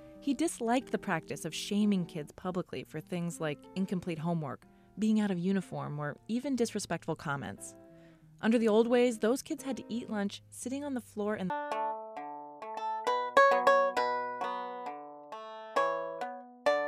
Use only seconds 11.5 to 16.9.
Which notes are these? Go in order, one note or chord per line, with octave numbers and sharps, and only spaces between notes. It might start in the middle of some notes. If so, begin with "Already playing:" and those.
Already playing: D4
A3
D3
A3
A4
B2 B4
C#5
F#3 B3
C#5
B2 B4
F#3 B3
D3
A3
E3 C#5
B3
D3 D5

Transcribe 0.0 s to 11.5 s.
He disliked the practice of shaming kids publicly for things like incomplete homework, being out of uniform, or even disrespectful comments. Under the old ways, those kids had to eat lunch sitting on the floor in